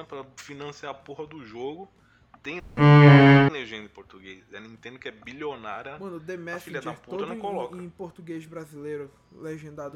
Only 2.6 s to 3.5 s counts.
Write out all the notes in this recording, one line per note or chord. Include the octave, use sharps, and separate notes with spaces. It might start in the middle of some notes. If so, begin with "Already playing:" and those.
D3
C#3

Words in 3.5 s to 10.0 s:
legenda em português. A Nintendo que é bilionária. Mano, The filha da Messenger puta todo não em, coloca. em português brasileiro, legendado,